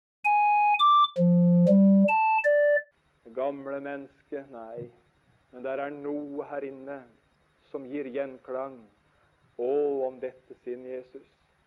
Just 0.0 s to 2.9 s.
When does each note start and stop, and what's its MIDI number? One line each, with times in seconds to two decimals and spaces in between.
0.24 0.73 80
0.79 1.04 86
1.17 1.65 53
1.68 2.04 55
2.08 2.37 81
2.44 2.76 74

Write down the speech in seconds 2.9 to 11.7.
Det gamle mennesket, nei. Men der er noe her inne som gir gjenklang. Å, om dette sinn, Jesus,